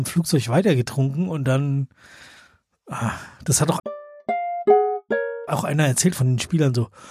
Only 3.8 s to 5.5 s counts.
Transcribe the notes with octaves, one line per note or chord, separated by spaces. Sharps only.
D5
F5
G#4 F#5
A#4 C#5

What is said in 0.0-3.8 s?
im Flugzeug weitergetrunken und dann Ah, das hat doch